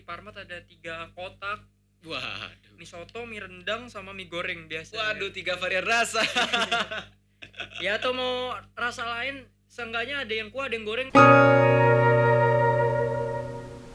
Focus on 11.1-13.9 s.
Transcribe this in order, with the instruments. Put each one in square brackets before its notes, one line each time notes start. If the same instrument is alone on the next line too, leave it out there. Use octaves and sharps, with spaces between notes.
[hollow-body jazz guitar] B2 C#4 [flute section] A#4 D5 A#5 [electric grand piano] C#5 D#6 F6